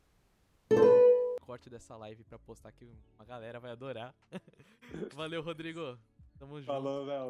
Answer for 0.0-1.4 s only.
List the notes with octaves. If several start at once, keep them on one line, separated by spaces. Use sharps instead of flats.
A4
C5
B4